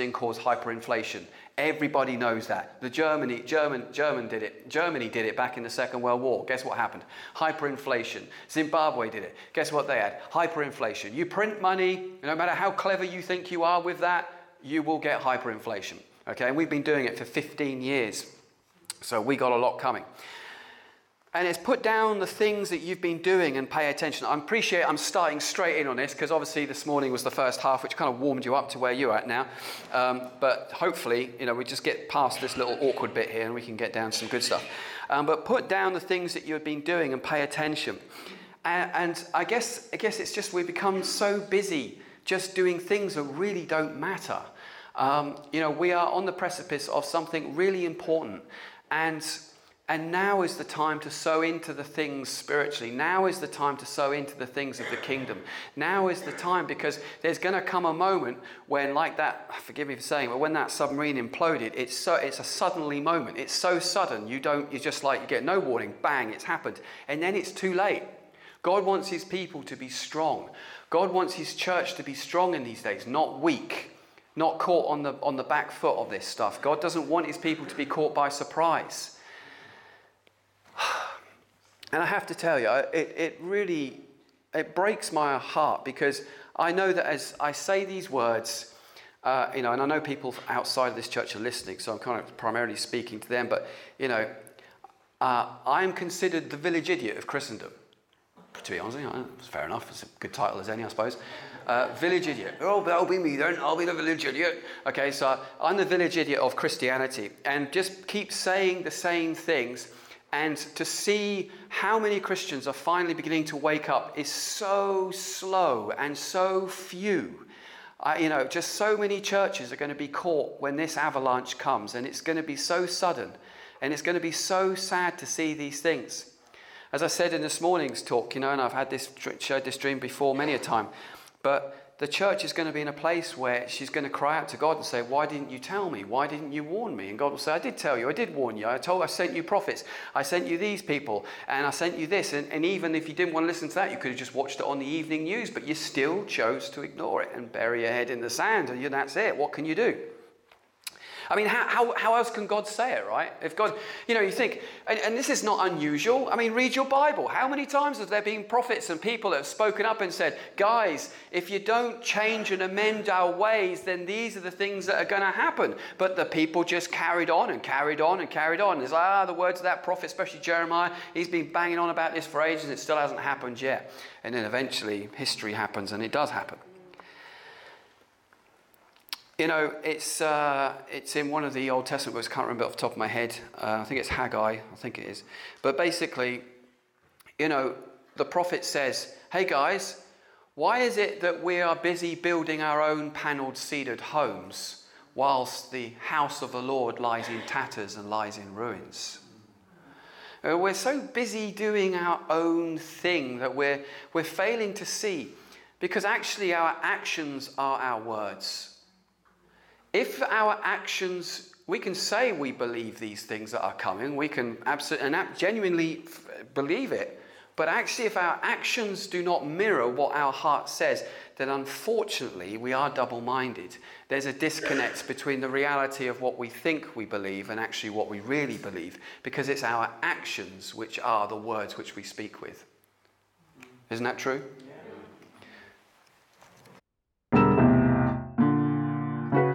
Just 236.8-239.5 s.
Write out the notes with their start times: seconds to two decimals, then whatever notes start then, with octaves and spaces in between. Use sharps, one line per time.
237.32 E1 D3 G3 A#4 E6 E7
237.57 B1 E2 A2 C3
238.38 A#2 D3
239.32 C#3 F#4 B4